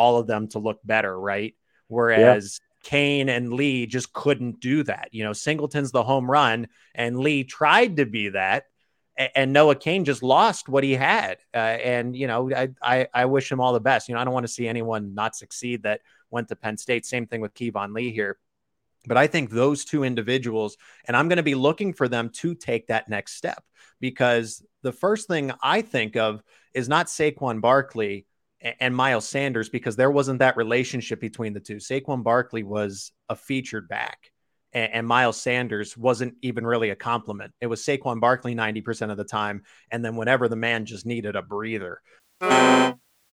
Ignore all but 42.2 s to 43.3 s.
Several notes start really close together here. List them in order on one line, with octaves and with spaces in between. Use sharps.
F#3 G#3 C3 C4 B3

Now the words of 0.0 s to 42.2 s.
all of them to look better, right? Whereas yeah. Cain and Lee just couldn't do that. You know, Singleton's the home run, and Lee tried to be that and Noah Cain just lost what he had. Uh, and you know, I, I, I wish him all the best. You know, I don't want to see anyone not succeed that went to Penn State. Same thing with Keyvone Lee here. But I think those two individuals, and I'm going to be looking for them to take that next step because the first thing I think of is not Saquon Barkley and Miles Sanders because there wasn't that relationship between the two. Saquon Barkley was a featured back and, and, Miles Sanders wasn't even really a compliment. It was Saquon Barkley 90% of the time. And then whenever the man just needed a breather,